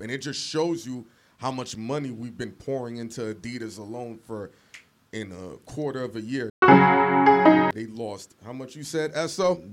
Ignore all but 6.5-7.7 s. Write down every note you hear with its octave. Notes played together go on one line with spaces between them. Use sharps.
F#4
C#3 F#3 G#4
G#4
D#4